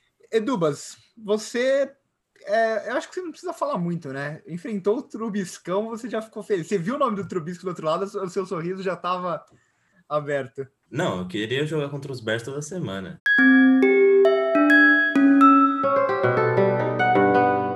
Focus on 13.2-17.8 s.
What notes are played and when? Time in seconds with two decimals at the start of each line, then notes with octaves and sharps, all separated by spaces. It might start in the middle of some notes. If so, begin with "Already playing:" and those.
13.26 G#6
13.38 C4
13.83 G4
14.25 E5
14.55 D4
14.70 G#6
15.16 C#4
15.41 E6
15.83 C#4
15.96 C5
16.09 G4
16.23 B2
16.37 A4
16.57 G3
16.79 D#4
16.99 F#5
17.15 G2
17.34 B3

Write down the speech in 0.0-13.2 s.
Edubas, você. É, eu acho que você não precisa falar muito, né? Enfrentou o Trubiscão, você já ficou feliz. Você viu o nome do Trubisco do outro lado, o seu sorriso já estava aberto. Não, eu queria jogar contra os Bears toda semana.